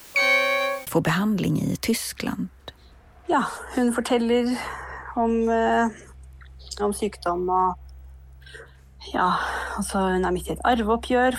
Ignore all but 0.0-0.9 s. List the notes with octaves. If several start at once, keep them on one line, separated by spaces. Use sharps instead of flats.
C4 C#5 G5 C#7